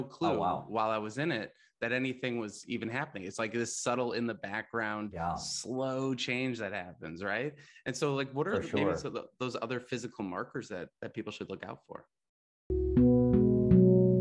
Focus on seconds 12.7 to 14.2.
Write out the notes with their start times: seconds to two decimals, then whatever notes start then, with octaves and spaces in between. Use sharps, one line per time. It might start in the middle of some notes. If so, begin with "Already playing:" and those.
Already playing: C#2 E4 F#4
12.96 B2 B3
13.33 G#3 F#4
13.71 B2 F#3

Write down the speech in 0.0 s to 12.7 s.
clue oh, wow. while i was in it that anything was even happening. It's like this subtle in the background, yeah. slow change that happens, right? And so, like, what are sure. maybe those other physical markers that that people should look out for?